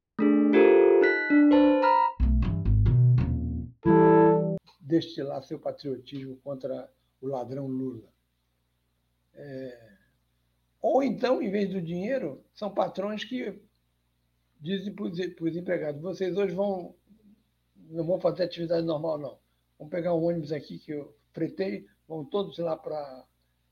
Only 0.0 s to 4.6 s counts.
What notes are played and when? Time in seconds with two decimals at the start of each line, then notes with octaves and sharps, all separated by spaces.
0.19 A3 D4 G#4
0.52 E4 F4 G4 A4 A#4 C5
1.01 D#4 F#6 B6
1.30 D4
1.51 B4 C5 A5
1.82 A#5 B5 F6
2.20 B1 A3
2.42 G2 E3
2.65 G#1
2.86 B2 D#3
3.18 D#1 F2
3.86 E3 G3 E4 A4